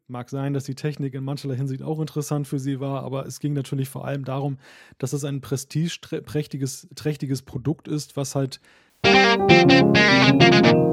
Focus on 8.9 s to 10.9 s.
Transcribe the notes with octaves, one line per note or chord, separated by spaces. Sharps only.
G3 A#3 G4
C4
A#3
G4
F3 C4 F4
C#3 C#4
C4
G#3
G#3 A#3
C3 G3 C4
G#3
C#3 C#4
F3 A#3 F4
G#3
A#2 D#3 D#4